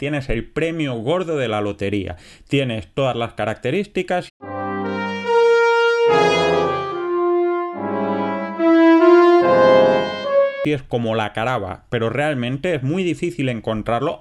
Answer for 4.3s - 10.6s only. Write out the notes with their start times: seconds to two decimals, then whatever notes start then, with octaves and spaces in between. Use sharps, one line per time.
4.42 G2 G3 C4 G4
4.84 A#4
5.26 A#4
6.08 F2 C#3 E3 G#4
6.50 G4
6.92 F4
7.75 G#2 G3 C#4 E4
8.58 E4
9.00 F4
9.41 G1 F2 C3 E3 G#3 C5
9.83 C5
10.25 C#5